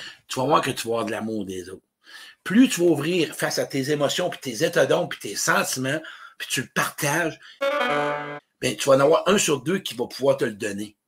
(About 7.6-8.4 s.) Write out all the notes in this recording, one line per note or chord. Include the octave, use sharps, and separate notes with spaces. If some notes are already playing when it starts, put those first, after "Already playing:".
C#4
D4
B3
D3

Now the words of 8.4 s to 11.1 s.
ben, tu vas en avoir un sur deux qui va pouvoir te le donner.